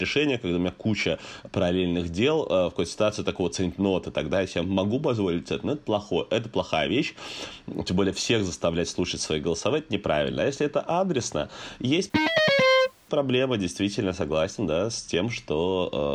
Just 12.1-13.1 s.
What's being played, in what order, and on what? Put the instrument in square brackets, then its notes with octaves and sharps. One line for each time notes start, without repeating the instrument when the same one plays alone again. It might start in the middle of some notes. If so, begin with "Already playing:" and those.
[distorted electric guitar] D#4
E5
D#5
C#5
C5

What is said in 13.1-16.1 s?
проблема, действительно согласен, да, с тем, что